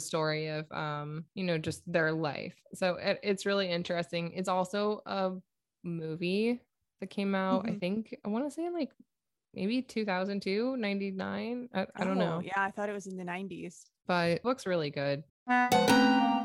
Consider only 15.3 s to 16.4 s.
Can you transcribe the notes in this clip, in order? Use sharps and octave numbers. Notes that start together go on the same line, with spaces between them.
B3
F3 G#3 B4 F#5
A3 C4 C#4 B4 G5 A#5
A#3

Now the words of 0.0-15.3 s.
story of um you know just their life. So it, it's really interesting. It's also a movie that came out i Mhm. think i want to say like maybe 2002 99 i, I don't Oh, know. Yeah, I thought it was in the 90s. but the book's really good.